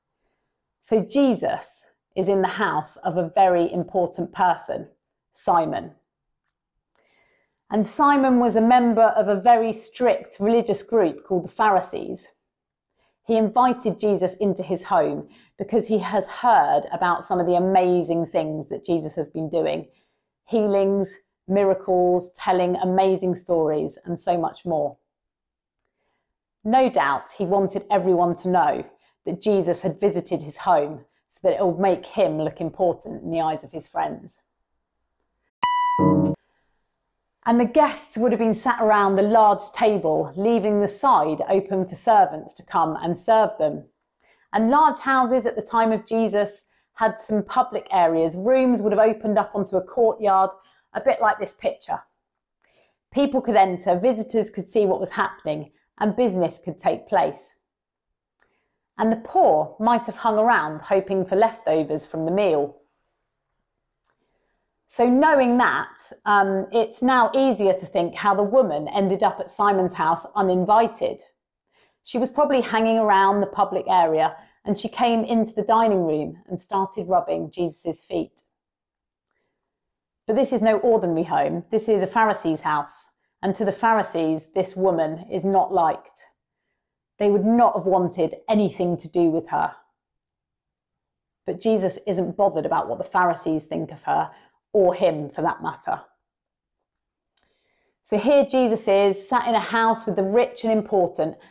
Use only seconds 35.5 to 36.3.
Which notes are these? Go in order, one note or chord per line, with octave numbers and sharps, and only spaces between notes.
B5
F#2 D3 D#3